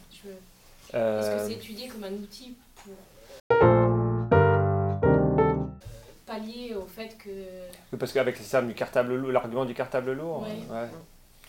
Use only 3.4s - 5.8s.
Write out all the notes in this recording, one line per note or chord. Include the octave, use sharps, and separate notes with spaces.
A#4
A#1 A#2 A3 A4 C5
G2 D3 G3 A#4
D2 C3 D#3 G3 D4 A#4
A4